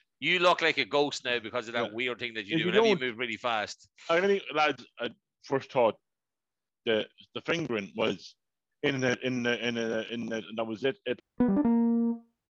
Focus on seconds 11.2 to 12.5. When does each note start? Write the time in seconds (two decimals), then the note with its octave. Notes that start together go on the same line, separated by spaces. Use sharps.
11.40 B3
11.48 G3
11.56 D4
11.65 A#3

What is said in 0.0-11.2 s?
you look like a ghost now because of that Yeah. weird thing that you If do you you move really fast. I think lads, I first thought the the fingering was in the in the in the in the, that was it. It